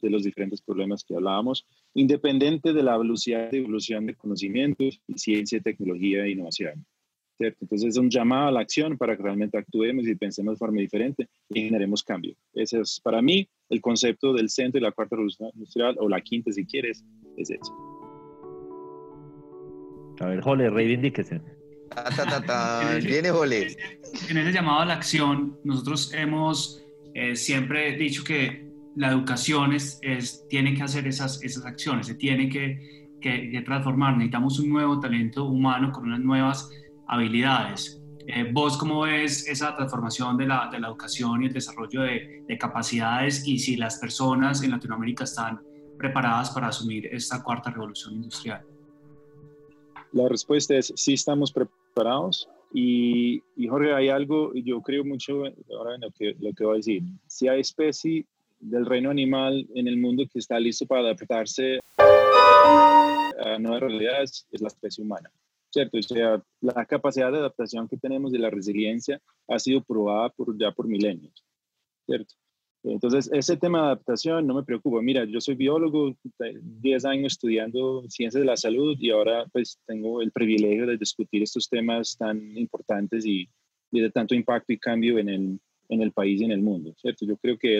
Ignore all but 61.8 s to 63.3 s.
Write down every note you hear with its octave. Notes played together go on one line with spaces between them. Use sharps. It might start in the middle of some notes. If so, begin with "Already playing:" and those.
G#4 C5 D5
B4 D#6
D4 A#5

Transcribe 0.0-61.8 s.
de los diferentes problemas que hablábamos, independiente de la velocidad de evolución de conocimientos, ciencia, tecnología e innovación. ¿cierto? Entonces es un llamado a la acción para que realmente actuemos y pensemos de forma diferente y generemos cambio. Ese es para mí el concepto del centro y la cuarta revolución industrial, o la quinta si quieres, es eso. A ver, Jole, reivindíquese. Viene Jole. En ese llamado a la acción, nosotros hemos eh, siempre dicho que la educación es, tiene que hacer esas, esas acciones, se tiene que, que, transformar. Necesitamos un nuevo talento humano con unas nuevas habilidades. Eh, ¿Vos cómo ves esa transformación de la, de la educación y el desarrollo de, de, capacidades y si las personas en Latinoamérica están preparadas para asumir esta cuarta revolución industrial? La respuesta es sí estamos preparados y, y Jorge, hay algo, yo creo mucho ahora en lo que, lo que voy a decir. Si hay especie del reino animal en el mundo que está listo para adaptarse